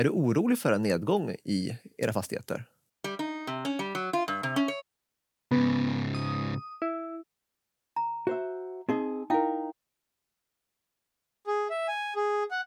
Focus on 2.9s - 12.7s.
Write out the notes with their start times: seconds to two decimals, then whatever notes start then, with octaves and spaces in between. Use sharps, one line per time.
3.04 G3
3.19 D#4
3.47 C3
3.65 C#4
3.79 G3
3.95 F#3
4.13 F4
4.28 G2
4.43 C3
4.56 C#4
4.68 C#5
5.51 G#2 C#3 B3
6.14 D#6
6.82 E4
7.96 A#5
8.27 F#4 C5 E5
8.89 C4 D#4 G#4 D#5
9.30 D#4 E4 A#4 F5 G5
11.47 G#4
11.70 E5
11.88 G#5
12.16 G#4
12.51 F#5